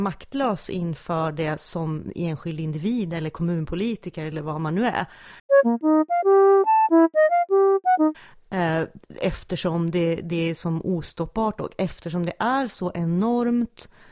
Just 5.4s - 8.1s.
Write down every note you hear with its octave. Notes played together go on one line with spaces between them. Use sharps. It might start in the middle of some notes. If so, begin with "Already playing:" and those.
C#5
A#3
D#4
F5
G4
A5
E4
D#5
F5
G4
F#5
D#4